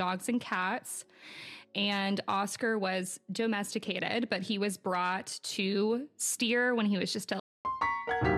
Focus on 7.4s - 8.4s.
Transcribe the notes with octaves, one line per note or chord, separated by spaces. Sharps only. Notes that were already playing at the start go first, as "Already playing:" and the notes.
C6
A#5 C#6 B6
A#4 F#5 G#6
D1 G#2 F#3 A#3 G4 B6